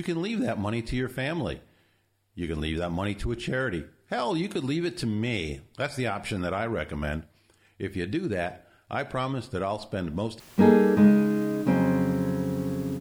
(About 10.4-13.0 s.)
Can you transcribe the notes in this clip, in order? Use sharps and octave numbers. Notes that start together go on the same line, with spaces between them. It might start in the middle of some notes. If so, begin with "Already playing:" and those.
G3 A#3 D#4 G#4 A4
C#3 G#3 D#4
F2 C#3 F#3 C4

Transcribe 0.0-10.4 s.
can leave that money to your family. You can leave that money to a charity. Hell, you could leave it to me. That's the option that I recommend. If you do that, I promise that I'll spend most